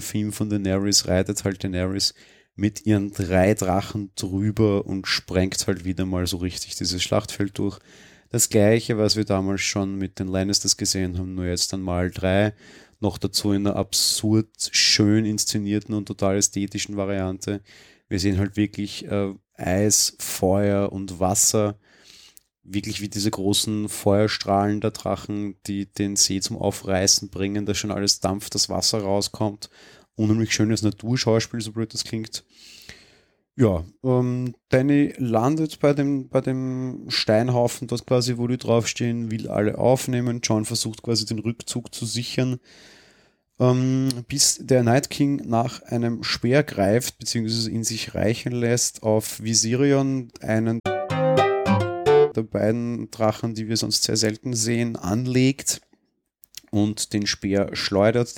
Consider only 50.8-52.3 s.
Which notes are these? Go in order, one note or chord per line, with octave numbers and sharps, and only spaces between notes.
F#4 D5
D#3 C4
G4 D#5 E5
G#2 G3 C#4
F4
D3 F#4 A4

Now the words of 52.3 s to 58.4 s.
der beiden Drachen, die wir sonst sehr selten sehen, anlegt und den Speer schleudert,